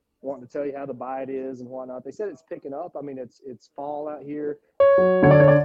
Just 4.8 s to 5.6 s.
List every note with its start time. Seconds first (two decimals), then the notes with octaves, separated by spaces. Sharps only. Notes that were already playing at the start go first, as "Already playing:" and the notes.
Already playing: C#5
4.98 F#3
5.23 D3 C#5
5.31 D5
5.40 C#5
5.48 D5